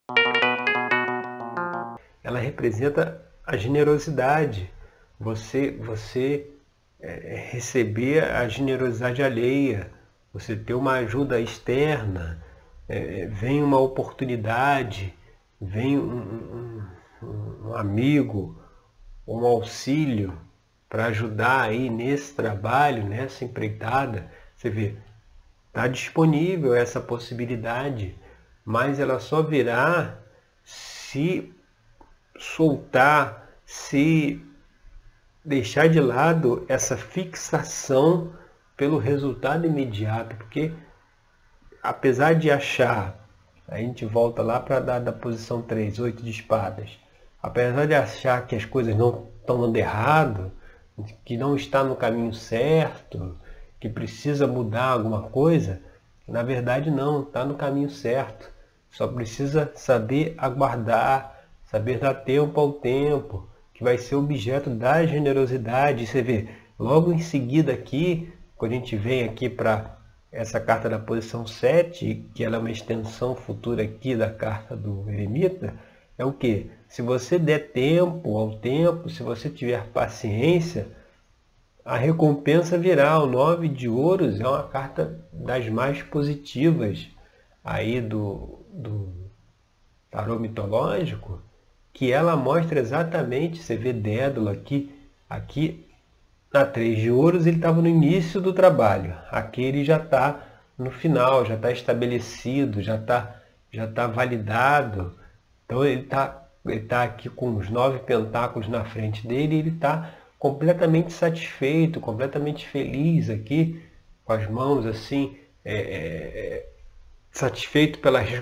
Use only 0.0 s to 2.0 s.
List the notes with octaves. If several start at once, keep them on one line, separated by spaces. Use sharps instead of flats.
B2
A#4
B2
A#4
B2 B4
B2
G#4
B2
B2 F#4
B2
B2
A#2
F3
A#2